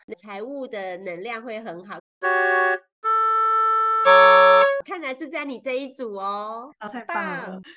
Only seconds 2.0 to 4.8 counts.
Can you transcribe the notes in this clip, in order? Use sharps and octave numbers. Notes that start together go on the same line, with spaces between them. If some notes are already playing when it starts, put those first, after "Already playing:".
F#4 G4 C#5
A4
F#3 A4 C#5 D6